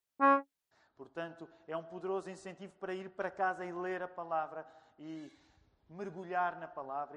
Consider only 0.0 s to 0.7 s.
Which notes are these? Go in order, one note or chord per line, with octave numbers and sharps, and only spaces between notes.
C#4